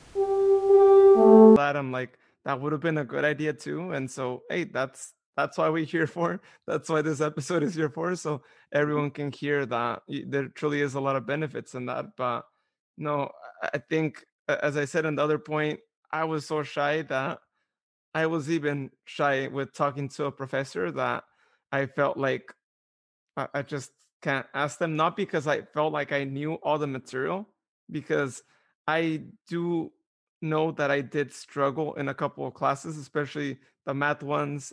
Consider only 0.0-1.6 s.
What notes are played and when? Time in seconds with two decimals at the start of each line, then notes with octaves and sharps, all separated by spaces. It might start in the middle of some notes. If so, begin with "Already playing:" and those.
0.16 G4
0.70 G4
1.16 A3